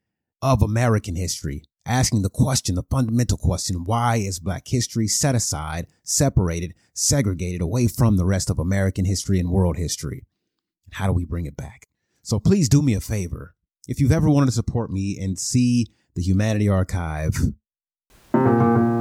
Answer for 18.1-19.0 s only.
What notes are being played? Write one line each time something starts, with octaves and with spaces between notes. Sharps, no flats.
C3
A#2
A#2
A#2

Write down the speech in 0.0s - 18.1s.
of American history. Asking the question, the fundamental question, why is black history set aside, separated, segregated away from the rest of American history and world history? How do we bring it back? So please do me a favor. If you've ever wanted to support me and see the Humanity Archive